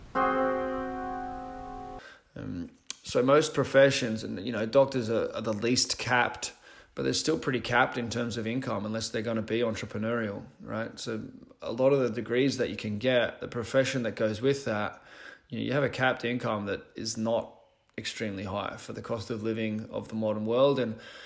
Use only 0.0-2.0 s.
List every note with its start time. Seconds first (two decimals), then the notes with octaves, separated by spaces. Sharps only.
0.15 C4 F#4 G#4 G5